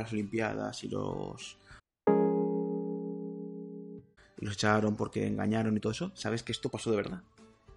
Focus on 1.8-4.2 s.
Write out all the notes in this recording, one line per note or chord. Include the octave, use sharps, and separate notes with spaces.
F3 G#3 C#4 G#4 A#4